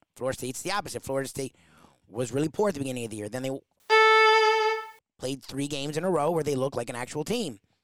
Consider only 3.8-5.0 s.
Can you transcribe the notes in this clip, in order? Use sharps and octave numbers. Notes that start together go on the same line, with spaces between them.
A4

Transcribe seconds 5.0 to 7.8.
played three games in a row where they looked like an actual team.